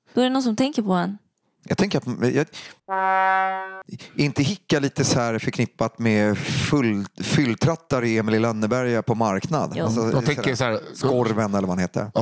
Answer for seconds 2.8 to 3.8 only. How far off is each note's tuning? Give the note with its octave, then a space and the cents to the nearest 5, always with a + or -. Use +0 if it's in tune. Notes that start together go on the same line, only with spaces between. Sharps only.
F#3 +45